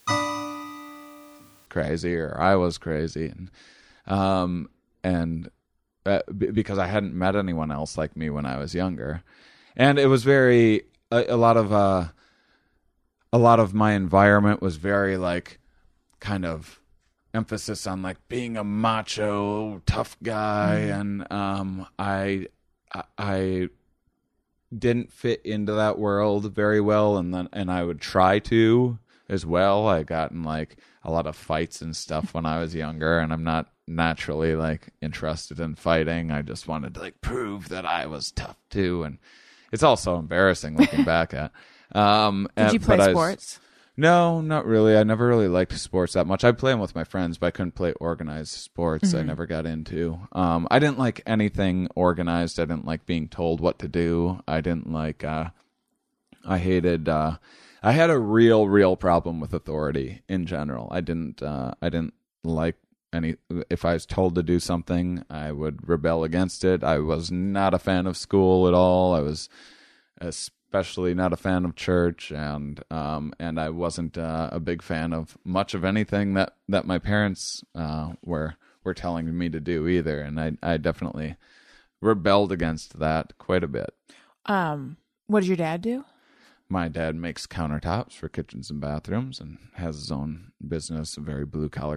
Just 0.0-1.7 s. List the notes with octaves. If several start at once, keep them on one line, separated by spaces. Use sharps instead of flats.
D4 F#5 B5 D#6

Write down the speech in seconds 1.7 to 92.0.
crazy or I was crazy and um and uh, b- because I hadn't met anyone else like me when I was younger. And it was very a, a lot of uh a lot of my environment was very like kind of emphasis on like being a macho tough guy and um I I- I didn't fit into that world very well and then and I would try to as well. I got in like a lot of fights and stuff when I was younger and I'm not naturally like interested in fighting. I just wanted to like prove that I was tough too and it's all so embarrassing looking back at um Did and- you play but I was- sports? No, not really. I never really liked sports that much. I play them with my friends, but I couldn't play organized sports. I never got into. Um, I didn't like anything organized. I didn't like being told what to do. I didn't like. Uh, I hated. Uh, I had a real, real problem with authority in general. I didn't. Uh, I didn't like any. If I was told to do something, I would rebel against it. I was not a fan of school at all. I was especially not a fan of church and um and I wasn't uh, a big fan of much of anything that that my parents uh were were telling me to do either and I I definitely rebelled against that quite a bit. Um, what did your dad do? My dad makes countertops for kitchens and bathrooms and has his own business, a very blue collar